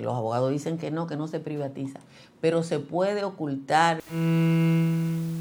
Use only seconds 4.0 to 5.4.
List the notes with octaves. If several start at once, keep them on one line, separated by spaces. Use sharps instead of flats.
E3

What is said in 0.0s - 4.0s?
los abogados dicen que no, que no se privatiza, pero se puede ocultar